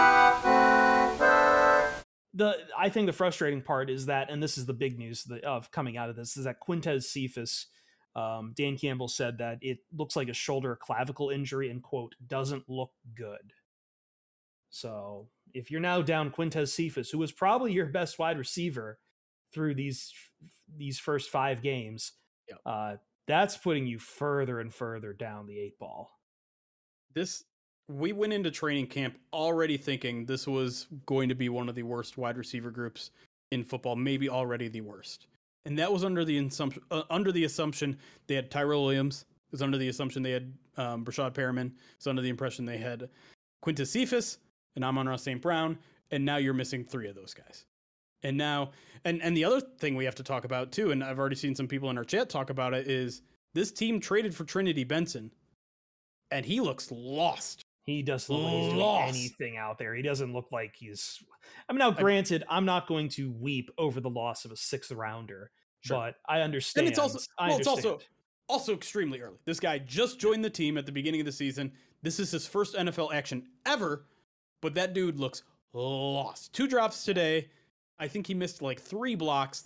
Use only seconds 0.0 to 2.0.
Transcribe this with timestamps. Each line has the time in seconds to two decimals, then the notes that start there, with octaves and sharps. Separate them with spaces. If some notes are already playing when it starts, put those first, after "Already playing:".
Already playing: B3 E4 G4 B4 F#5
0.43 A3 C4 F#4 B4
1.19 B3 D4 A4 C5 E5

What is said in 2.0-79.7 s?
the I think the frustrating part is that, and this is the big news that, of coming out of this, is that Quintez Cephus, um, Dan Campbell said that it looks like a shoulder clavicle injury and quote doesn't look good. So if you're now down Quintez Cephus, who was probably your best wide receiver through these these first five games, Yep. uh, that's putting you further and further down the eight ball. this we went into training camp already thinking this was going to be one of the worst wide receiver groups in football, maybe already the worst. And that was under the assumption uh, under the assumption they had Tyrell Williams. It was under the assumption they had um, Breshad Perriman. It was under the impression they had Quintez Cephus and Amon Ra St. Brown. And now you're missing three of those guys. And now, and and the other thing we have to talk about too, and I've already seen some people in our chat talk about it, is this team traded for Trinity Benson, and he looks lost. He doesn't look like he's doing anything out there. He doesn't look like he's. I mean, now granted, I'm not going to weep over the loss of a sixth rounder, Sure. but I understand. And it's also I well, it's also also extremely early. This guy just joined the team at the beginning of the season. This is his first NFL action ever, but that dude looks lost. Two drops today. I think he missed like three blocks.